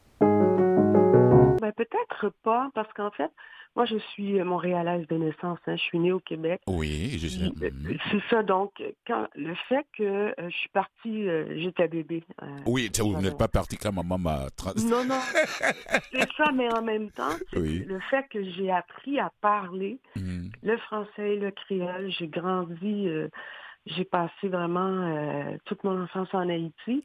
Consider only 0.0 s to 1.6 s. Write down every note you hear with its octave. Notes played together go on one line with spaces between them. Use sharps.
G#2 G#4
F#3
F#3 F#4
G#2
F#3 G#4
B2
C#2 F#4